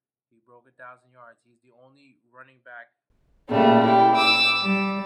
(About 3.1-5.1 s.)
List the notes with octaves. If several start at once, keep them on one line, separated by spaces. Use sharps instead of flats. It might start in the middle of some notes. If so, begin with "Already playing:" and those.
A#2 C#3 G3 A3
E4 G4
D6 E6
G3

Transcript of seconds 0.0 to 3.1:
He broke a thousand yards. He's the only running back